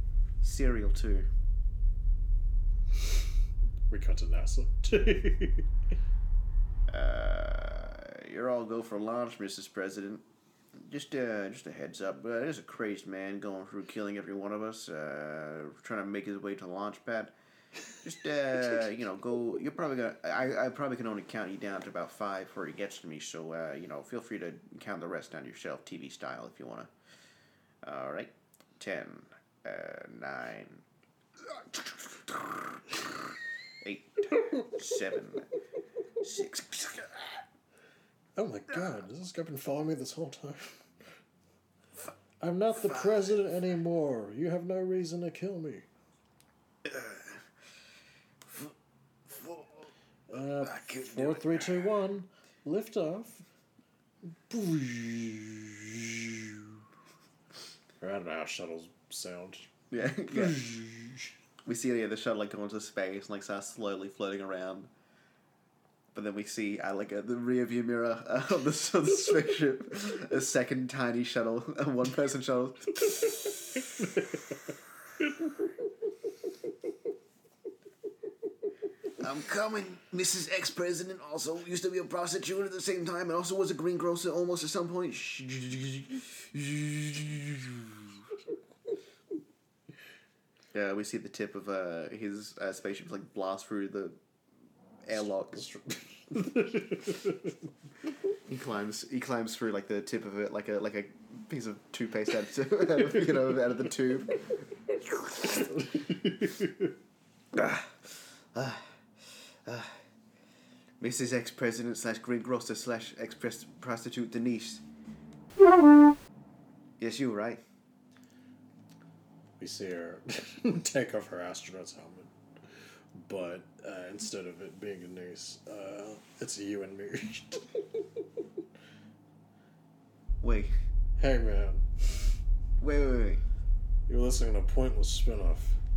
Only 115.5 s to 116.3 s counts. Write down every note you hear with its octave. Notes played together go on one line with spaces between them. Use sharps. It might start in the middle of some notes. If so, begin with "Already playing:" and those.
G4
F4
F#4
F4
D4